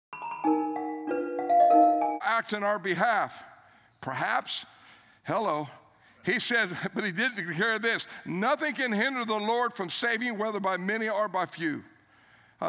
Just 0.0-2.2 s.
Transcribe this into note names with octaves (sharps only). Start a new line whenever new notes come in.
B5
A#5
B5
D#4 A#4 G#5
F#5
D4 F4 B4
F#5
F5
D#5
D#4 A#4 F5
G#5